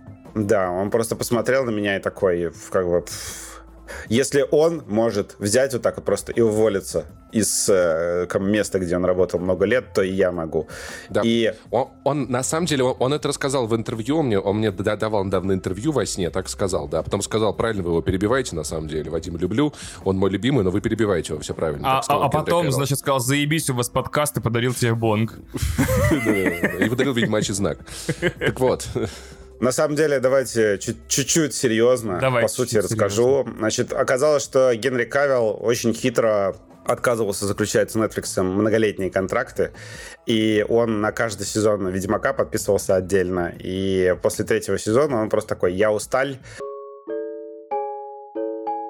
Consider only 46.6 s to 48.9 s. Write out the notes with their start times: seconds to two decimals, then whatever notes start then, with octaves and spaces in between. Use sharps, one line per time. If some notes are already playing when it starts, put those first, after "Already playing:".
Already playing: G#4 C#5 C#6
47.07 E4 A4 D5
47.71 G#4 C#5 G#5
48.35 E4 A4 C#5
48.67 G#5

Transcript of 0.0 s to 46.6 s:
Да, он просто посмотрел на меня и такой, как бы, если он может взять вот так вот просто и уволиться из э, ком- места, где он работал много лет, то и я могу. Да. И Он, он, на самом деле, он, он это рассказал в интервью, он мне, он мне да- давал недавно интервью во сне, так сказал, да. Потом сказал, правильно вы его перебиваете, на самом деле. Вадим люблю, он мой любимый, но вы перебиваете его, все правильно. А, сказал а- а потом, значит, сказал, заебись, у вас подкаст, и подарил тебе бонг. И выдарил ведьмачий знак. Так вот, на самом деле, давайте чуть- чуть-чуть серьезно, Давайте по сути, расскажу. Значит, оказалось, что Генри Кавилл очень хитро отказывался заключать с Netflix многолетние контракты, и он на каждый сезон Ведьмака подписывался отдельно. И после третьего сезона он просто такой, я усталь,